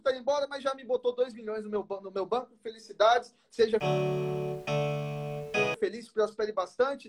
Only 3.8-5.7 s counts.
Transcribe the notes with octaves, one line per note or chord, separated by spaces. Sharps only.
D3 F#3 A3
D3 A3 A4
C#3 E3 G#3 B3 G#4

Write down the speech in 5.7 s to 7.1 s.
feliz, prospere bastante,